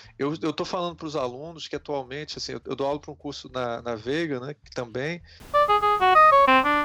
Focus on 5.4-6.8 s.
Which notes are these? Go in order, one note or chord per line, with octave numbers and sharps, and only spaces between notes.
D5
G#4
G#4
F#4
D#5
C#5
C4
D4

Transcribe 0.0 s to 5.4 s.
Eu, tô falando para os alunos que atualmente, assim, eu, eu dou aula para um curso na, na Veiga, né, que também,